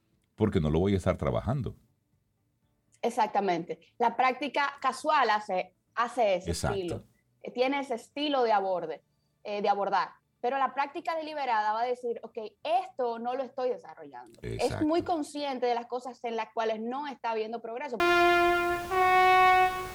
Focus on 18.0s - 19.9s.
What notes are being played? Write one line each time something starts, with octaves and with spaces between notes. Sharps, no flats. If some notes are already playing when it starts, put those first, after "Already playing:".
Already playing: F4
F#4